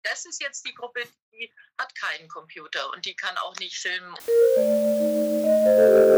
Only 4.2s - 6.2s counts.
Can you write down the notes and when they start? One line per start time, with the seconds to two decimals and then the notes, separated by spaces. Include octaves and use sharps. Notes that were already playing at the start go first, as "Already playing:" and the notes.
4.28 A#4
4.41 C5
4.56 A3 D5
5.00 D#4
5.44 A3 D#5
5.66 C5
5.78 A4
5.87 D4 F4 G4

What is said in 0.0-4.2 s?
das ist jetzt die Gruppe, die hat keinen Computer und die kann auch nicht filmen